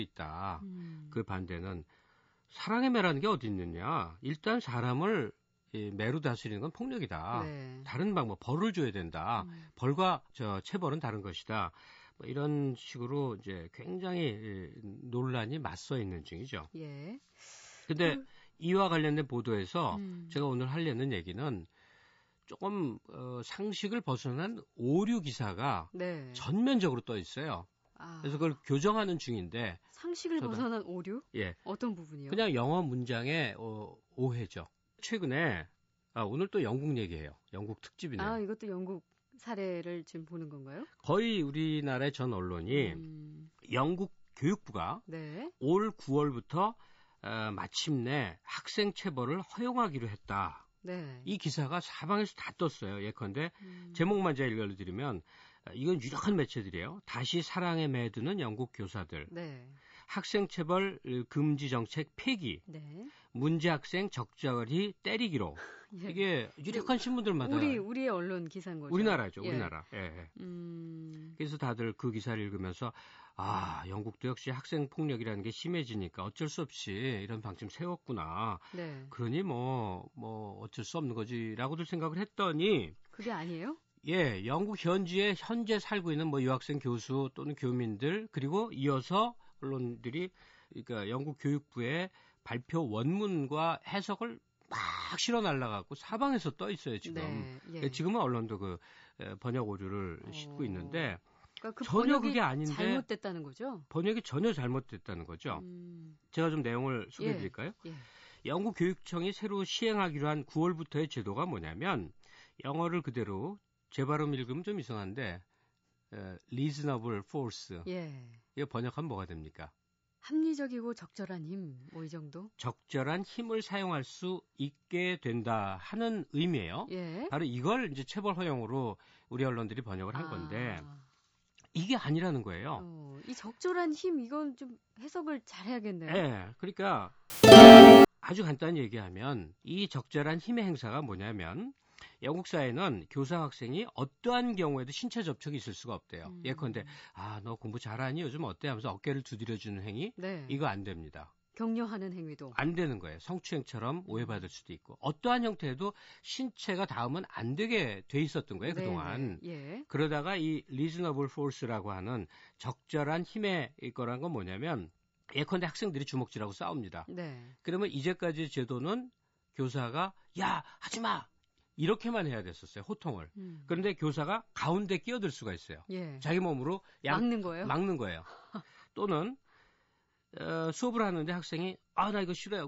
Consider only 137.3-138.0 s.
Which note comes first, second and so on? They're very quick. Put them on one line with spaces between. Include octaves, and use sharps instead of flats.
A4 E5 G4 A#3 C#4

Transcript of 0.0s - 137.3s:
있다. 음. 그 반대는 사랑의 매라는 게 어디 있느냐. 일단 사람을 이 매로 다스리는 건 폭력이다. 네. 다른 방법, 벌을 줘야 된다. 음. 벌과 저 체벌은 다른 것이다. 뭐 이런 식으로 이제 굉장히 논란이 맞서 있는 중이죠. 예. 근데 그, 이와 관련된 보도에서 음. 제가 오늘 하려는 얘기는 조금 어, 상식을 벗어난 오류 기사가 네. 전면적으로 떠 있어요. 아. 그래서 그걸 교정하는 중인데 상식을 저도, 벗어난 오류? 예. 어떤 부분이요? 그냥 영어 문장의 어, 오해죠. 최근에 아, 오늘 또 영국 얘기해요. 영국 특집이네요. 아, 이것도 영국 사례를 지금 보는 건가요? 거의 우리나라의 전 언론이 음. 영국 교육부가 네. 올 9월부터 어, 마침내 학생 체벌을 허용하기로 했다. 네. 이 기사가 사방에서 다 떴어요. 예컨대 음. 제목만 제가 읽어드리면 어, 이건 유력한 매체들이에요. 다시 사랑에 매드는 영국 교사들. 네. 학생 체벌 금지 정책 폐기, 네. 문제 학생 적절히 때리기로 예. 이게 유력한 신문들마다 우리 우리의 언론 기사인 거죠. 우리나라죠, 예. 우리나라. 예. 예. 음... 그래서 다들 그 기사를 읽으면서 아 영국도 역시 학생 폭력이라는 게 심해지니까 어쩔 수 없이 이런 방침 세웠구나. 네. 그러니 뭐뭐 뭐 어쩔 수 없는 거지라고들 생각을 했더니 그게 아니에요? 예, 영국 현지에 현재 살고 있는 뭐 유학생 교수 또는 교민들 그리고 이어서 언론들이 그러니까 영국 교육부의 발표 원문과 해석을 막 실어 날라갖고 사방에서 떠 있어요 지금. 네, 예. 예. 지금은 언론도 그 번역 오류를 어... 싣고 있는데 그러니까 그 전혀 그게 아닌데 잘못됐다는 거죠. 번역이 전혀 잘못됐다는 거죠. 음... 제가 좀 내용을 소개해드릴까요? 예, 예. 영국 교육청이 새로 시행하기로 한 9월부터의 제도가 뭐냐면 영어를 그대로 제 발음 읽으면 좀 이상한데 에, reasonable force. 예. 이거 번역하면 뭐가 됩니까? 합리적이고 적절한 힘, 뭐이 정도? 적절한 힘을 사용할 수 있게 된다 하는 의미예요. 예. 바로 이걸 이제 체벌 허용으로 우리 언론들이 번역을 한 아. 건데 이게 아니라는 거예요. 어, 이 적절한 힘 이건 좀 해석을 잘 해야겠네요. 네. 그러니까